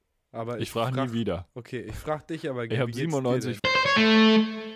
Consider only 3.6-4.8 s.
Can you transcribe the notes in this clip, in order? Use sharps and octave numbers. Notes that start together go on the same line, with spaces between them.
C5
C5
C#5
A3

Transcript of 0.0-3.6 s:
Aber Ich frage nie wieder. Okay, ich frage dich aber Ich habe geht's dir 97 denn?